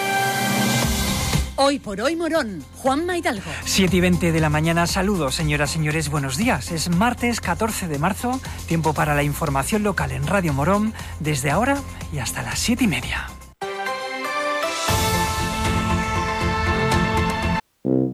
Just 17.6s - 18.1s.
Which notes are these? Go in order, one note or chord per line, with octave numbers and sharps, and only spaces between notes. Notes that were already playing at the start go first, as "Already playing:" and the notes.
C2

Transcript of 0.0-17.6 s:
Hoy por hoy Morón, Juan Maidalgo. 7 y 20 de la mañana, saludos señoras, señores, buenos días. Es martes 14 de marzo, tiempo para la información local en Radio Morón, desde ahora y hasta las 7 y media.